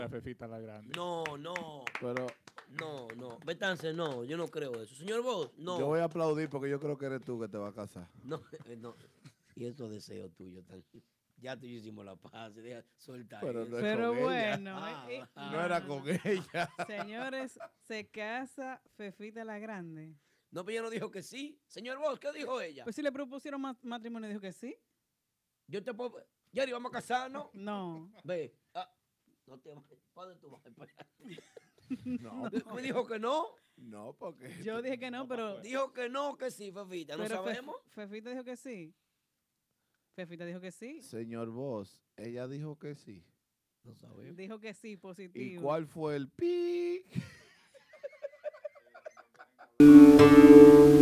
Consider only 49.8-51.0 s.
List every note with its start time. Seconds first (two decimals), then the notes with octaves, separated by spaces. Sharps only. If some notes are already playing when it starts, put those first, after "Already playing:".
Already playing: D3 D4
49.89 C#4
50.04 C#4
50.19 D3 D4
50.33 D#4